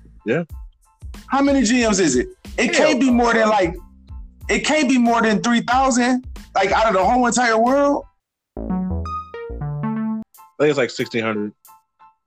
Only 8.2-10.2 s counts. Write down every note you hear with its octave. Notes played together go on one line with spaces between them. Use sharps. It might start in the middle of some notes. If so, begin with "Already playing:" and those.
A1
F#3
E2
D#6
A#4
A#1
D3
A3
A3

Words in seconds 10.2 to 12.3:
I think it's like 1600.